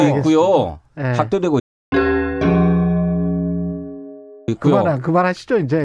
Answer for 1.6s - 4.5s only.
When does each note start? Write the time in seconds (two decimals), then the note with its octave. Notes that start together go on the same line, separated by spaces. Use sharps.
1.92 D#2 C#4 G4 B4 G#6
2.41 D#2 F3 C#4 G#4 D#5